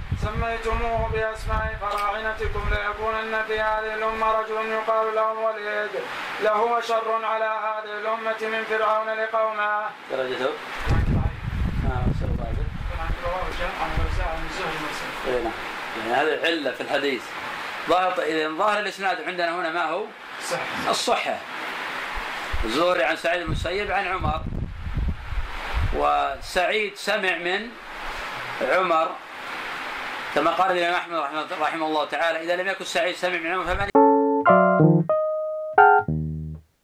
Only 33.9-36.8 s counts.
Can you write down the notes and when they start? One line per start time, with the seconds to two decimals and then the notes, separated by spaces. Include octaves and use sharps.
33.95 C#4 A4 A5
34.46 F#3 D5 E5 F5 C6 F6
34.80 D#3 F3
35.09 D#5
35.78 G#4 F#5 G5 A5 F6
36.08 D#2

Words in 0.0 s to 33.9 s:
سميتموه بأسماء فراعنتكم ليكونن في هذه الأمة رجل يقال له الوليد له شر على هذه الأمة من فرعون لقومه. درجته؟ نعم إيه، نعم يعني هذه العله في الحديث ظاهر إذا ظاهر الإسناد عندنا هنا ما هو؟ الصحة. الزهري عن سعيد المسيب عن عمر. وسعيد سمع من عمر. كما قال الإمام أحمد رحمه الله تعالى إذا لم يكن سعيد سمع من عمر فمن